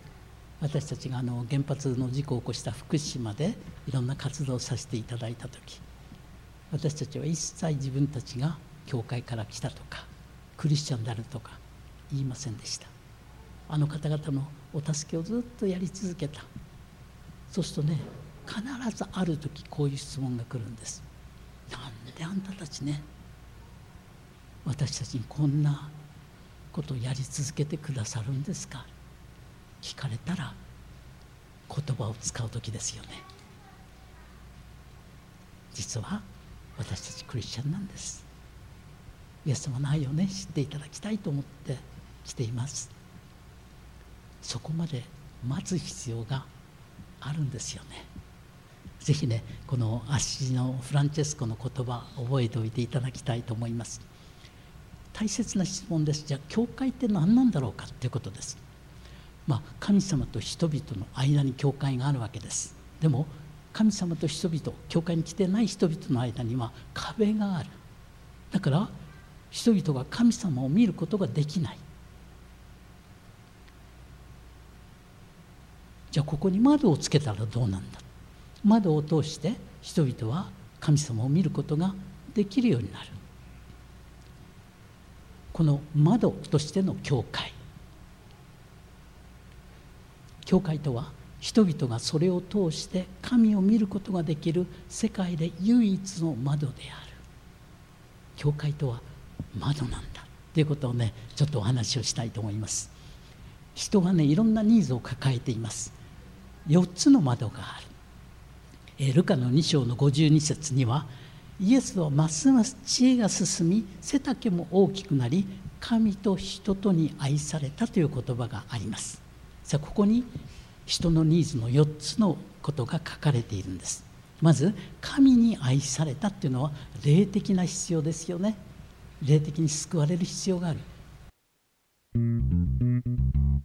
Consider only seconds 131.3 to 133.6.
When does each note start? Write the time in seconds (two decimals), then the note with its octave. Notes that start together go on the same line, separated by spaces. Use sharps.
132.15 A#2
132.39 C2
132.51 F2
132.66 C2
132.81 B2
133.06 B2
133.18 C2
133.34 C#2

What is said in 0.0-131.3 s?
私たちがあの原発の事故を起こした福島でいろんな活動をさせていただいた時私たちは一切自分たちが教会から来たとかクリスチャンであるとか言いませんでした。あの方々のお助けをずっとやり続けた。そうするとね必ずある時こういう質問が来るんです。なんであんたたちね私たちにこんなことをやり続けてくださるんですか？聞かれたら言葉を使う時ですよね。実は私たちクリスチャンなんです。イエス様の愛をね知っていただきたいと思って来ています。そこまで待つ必要があるんですよね。ぜひねこのアッシのフランチェスコの言葉覚えておいていただきたいと思います。大切な質問です。じゃあ教会って何なんだろうかっていうことです。まあ神様と人々の間に教会があるわけです。でも神様と人々教会に来てない人々の間には壁がある。だから人々が神様を見ることができない。じゃあここに窓をつけたらどうなんだ？窓を通して人々は神様を見ることができるようになる。この窓としての教会。教会とは人々がそれを通して神を見ることができる世界で唯一の窓である。教会とは窓なんだ。ということをねちょっとお話をしたいと思います。人がねいろんなニーズを抱えています。4つの窓がある。えルカの2章の52節には イエスはますます知恵が進み背丈も大きくなり神と人とに愛されたという言葉があります。さあここに 人のニーズの4つのことが書かれているんです。まず神に愛されたっていうのは霊的な必要ですよね。霊的に救われる必要がある。